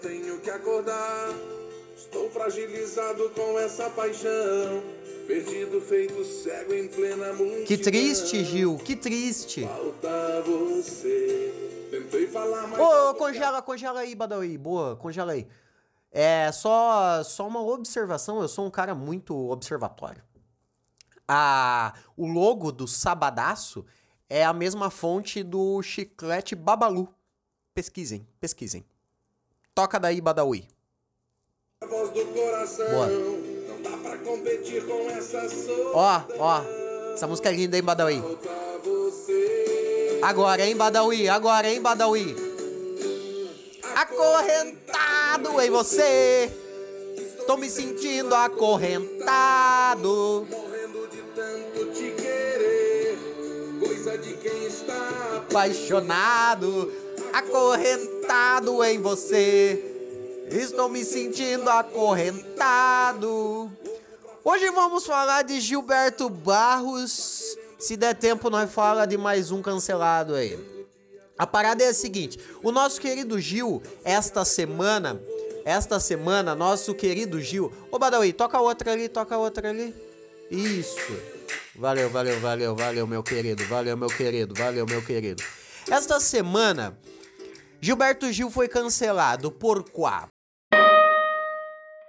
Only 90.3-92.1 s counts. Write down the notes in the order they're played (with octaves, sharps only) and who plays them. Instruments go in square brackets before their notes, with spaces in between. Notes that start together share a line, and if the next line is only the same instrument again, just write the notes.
[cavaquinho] D#5